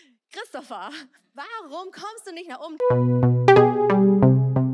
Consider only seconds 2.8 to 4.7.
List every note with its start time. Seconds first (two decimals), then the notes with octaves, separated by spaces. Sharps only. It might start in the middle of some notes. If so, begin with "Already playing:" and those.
Already playing: B4
2.90 B2
3.23 B2
3.48 G4
3.56 B2 G#4
3.90 G3
4.23 C3
4.56 C3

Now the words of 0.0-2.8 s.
Christopher, warum kommst du nicht nach oben?